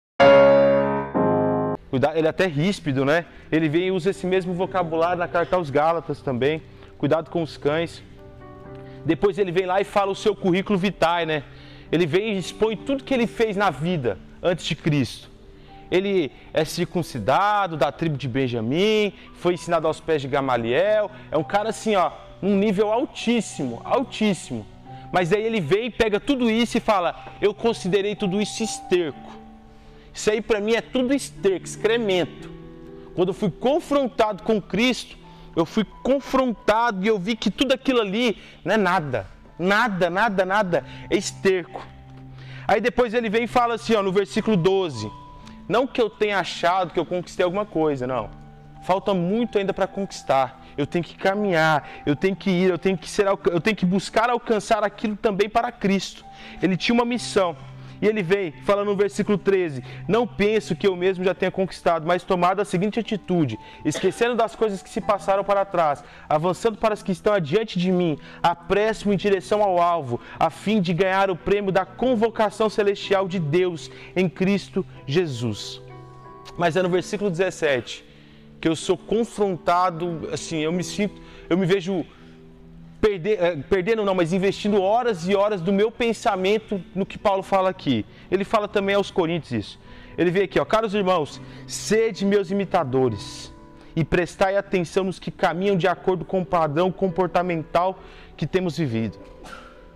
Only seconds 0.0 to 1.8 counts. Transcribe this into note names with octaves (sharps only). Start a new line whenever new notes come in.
C#2 C#3 G#3 C#5 F5
G#1 G#2 F3 G#3 C4